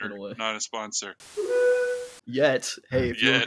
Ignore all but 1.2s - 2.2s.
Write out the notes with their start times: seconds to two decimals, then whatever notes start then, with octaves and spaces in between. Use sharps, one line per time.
1.36 G#4
1.41 F#4
1.47 B4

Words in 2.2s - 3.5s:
Yet, hey, if you want Yet.